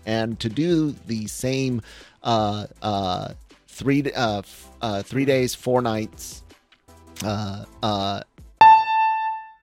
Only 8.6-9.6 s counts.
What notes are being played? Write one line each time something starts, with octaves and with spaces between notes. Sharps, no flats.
A5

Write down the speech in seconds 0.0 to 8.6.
and to do the same uh, uh, three uh, uh, three days, four nights, uh, uh,